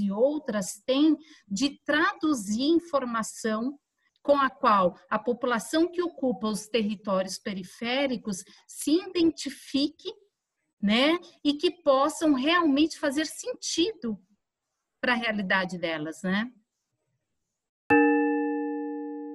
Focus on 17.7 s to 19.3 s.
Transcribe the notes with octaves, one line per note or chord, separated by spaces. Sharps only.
D4 A#4 G#5 A6 E7